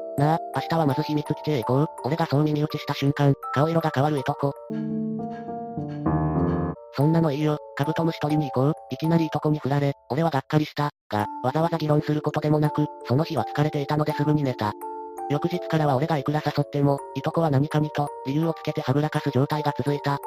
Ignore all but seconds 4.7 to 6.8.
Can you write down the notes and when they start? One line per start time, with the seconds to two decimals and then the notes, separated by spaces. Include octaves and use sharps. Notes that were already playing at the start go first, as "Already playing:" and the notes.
Already playing: D#3 A3
4.90 A3
5.19 A#3
5.48 A#3
5.77 D3
6.06 D#2
6.35 F2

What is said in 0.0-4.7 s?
なあ、明日はまず秘密基地へ行こう。俺がそう耳打ちした瞬間、顔色が変わるいとこ。